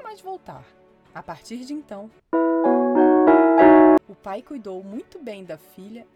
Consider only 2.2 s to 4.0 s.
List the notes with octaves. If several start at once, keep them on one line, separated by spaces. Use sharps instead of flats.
E4 B4 E5
B3 F#4 C#5 G#5
D#4 F#4 C#5 F#5
E4 A#4 E5 G#5
D#4 F#4 C#5 E5 G#5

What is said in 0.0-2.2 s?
mais voltar. A partir de então,